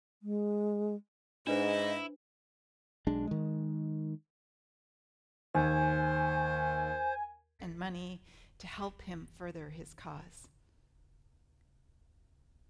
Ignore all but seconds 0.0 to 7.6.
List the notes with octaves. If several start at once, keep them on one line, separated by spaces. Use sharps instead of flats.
G#3
G#2 D4 E4 B4 C5 D#5
B1 G#3 D4
D#3 G#3
D#2 C5 G#5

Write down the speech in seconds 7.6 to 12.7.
and money to help him further his cause.